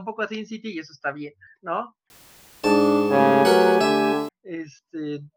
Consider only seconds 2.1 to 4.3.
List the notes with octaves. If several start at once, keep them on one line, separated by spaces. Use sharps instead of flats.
G#2 D4 A5
C#3 A3 G4 G#5
F#3 A#4 B4 F#5
D3 E5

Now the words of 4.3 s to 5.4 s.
Este,